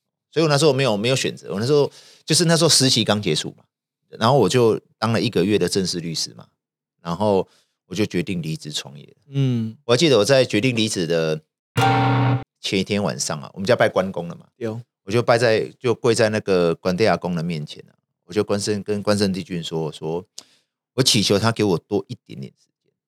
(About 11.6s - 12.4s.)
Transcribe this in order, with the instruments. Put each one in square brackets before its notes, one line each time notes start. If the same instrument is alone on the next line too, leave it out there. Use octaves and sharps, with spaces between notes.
[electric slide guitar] B2 C#4 A4 [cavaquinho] A#4 D5 G5